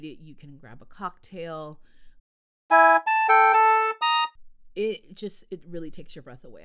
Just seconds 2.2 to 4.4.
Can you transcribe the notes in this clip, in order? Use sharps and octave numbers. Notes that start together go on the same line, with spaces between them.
E4 G#5
A5
A4 G5
A4 A5
A#5 D#6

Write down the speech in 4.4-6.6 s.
it just it really takes your breath away.